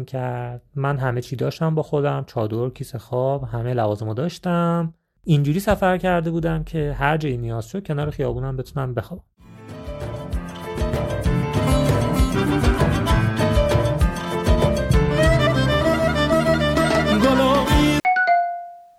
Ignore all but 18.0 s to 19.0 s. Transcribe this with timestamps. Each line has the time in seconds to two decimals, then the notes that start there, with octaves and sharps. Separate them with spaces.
18.05 F#5
18.16 F#6
18.27 F5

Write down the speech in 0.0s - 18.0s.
کرد. من همه چی داشتم با خودم چادر کیسه خواب همه لوازمو داشتم. اینجوری سفر کرده بودم که هر جایی نیاز شد کنار خیابونم بتونم بخوابم. گلابی